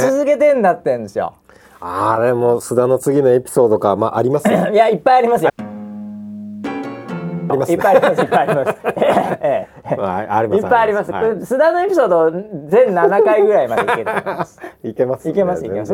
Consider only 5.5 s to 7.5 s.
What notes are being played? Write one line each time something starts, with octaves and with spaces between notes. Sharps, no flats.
G#2
C#4 F#4 A4 B4 C#5 G5
A#2 C#5
E2 F3 A4